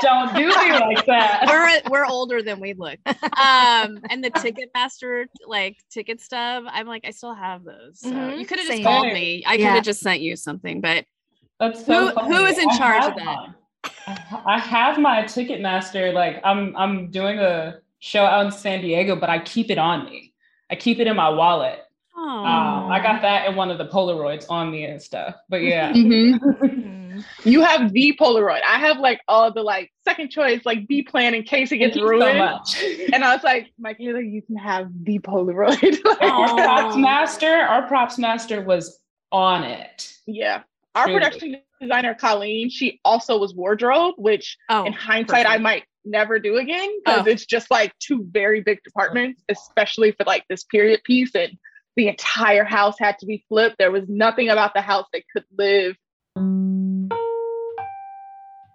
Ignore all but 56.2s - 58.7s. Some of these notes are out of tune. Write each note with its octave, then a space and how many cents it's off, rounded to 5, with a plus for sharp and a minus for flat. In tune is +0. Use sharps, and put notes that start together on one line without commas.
F#3 +45
A#4 -20
G5 +5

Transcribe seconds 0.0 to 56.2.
Don't do me like that. We're we're older than we look. Um, and the Ticketmaster like ticket stub, I'm like, I still have those. So mm-hmm. you could have just called me. I could have just sent you something. But That's so who, who is in I charge of that? I have my Ticketmaster. Like I'm I'm doing a show out in San Diego, but I keep it on me. I keep it in my wallet um, I got that in one of the Polaroids on me and stuff. But yeah. Mm-hmm. you have the Polaroid. I have like all the like second choice, like B plan in case it gets ruined. So and I was like, Michaela, you can have the Polaroid. our props master, our props master was on it. Yeah. Our Truly. production designer, Colleen, she also was wardrobe, which oh, in hindsight, perfect. I might never do again because oh. it's just like two very big departments, especially for like this period piece. And the entire house had to be flipped. There was nothing about the house that could live